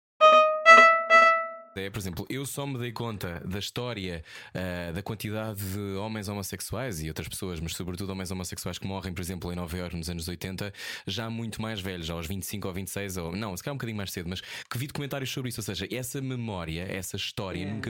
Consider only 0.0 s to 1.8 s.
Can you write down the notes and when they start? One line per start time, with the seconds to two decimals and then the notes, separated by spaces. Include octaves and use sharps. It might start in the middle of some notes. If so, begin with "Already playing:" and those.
0.21 D#5
0.66 E5
1.10 E5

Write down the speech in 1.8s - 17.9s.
é, por exemplo, eu só me dei conta da história, ah, da quantidade de homens homossexuais e outras pessoas, mas sobretudo homens homossexuais que morrem, por exemplo, em Nova Iorque nos anos 80, já muito mais velhos, já aos 25 ou 26, ou não, se calhar um bocadinho mais cedo, mas que vi documentários sobre isso. Ou seja, essa memória, essa história nunca